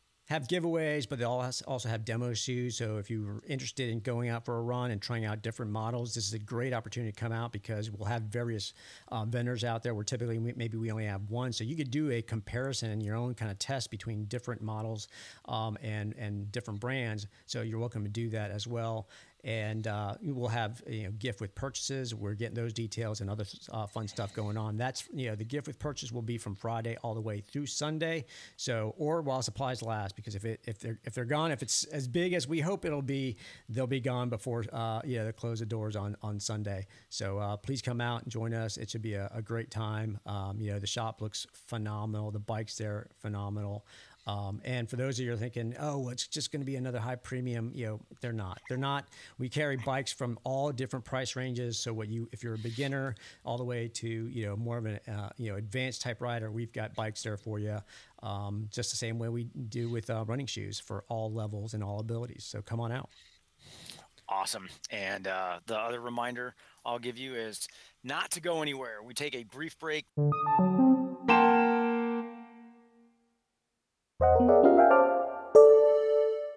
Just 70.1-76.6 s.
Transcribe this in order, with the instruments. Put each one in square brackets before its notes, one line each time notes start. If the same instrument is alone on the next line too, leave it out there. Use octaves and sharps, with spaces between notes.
[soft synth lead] D3
D#6
A5
F#3
C4
[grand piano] A#3 F#5 G5 A5 C6 E7
[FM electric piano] E2 C5 D#5 F#5
B3 A#4
G#4 A#4 C#5 D5 E5 F#5
C#4 F4 G4 A#4 D#5 F5
E5 F5 G5 G#5
C5 C#5 A5 D6 F6
A4 D5